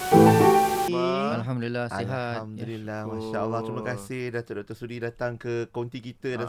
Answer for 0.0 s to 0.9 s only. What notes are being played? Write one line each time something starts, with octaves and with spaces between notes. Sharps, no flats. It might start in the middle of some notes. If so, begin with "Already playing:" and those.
Already playing: F#4 F#5
A2 E3 A3 G4 G5
A4 A5
F#4 G4 G5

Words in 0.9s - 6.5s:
Khabar. Alhamdulillah sihat. Alhamdulillah, Ya. Masya Allah. Terima kasih Datuk Dr. Sudi datang ke konti kita dan Ah.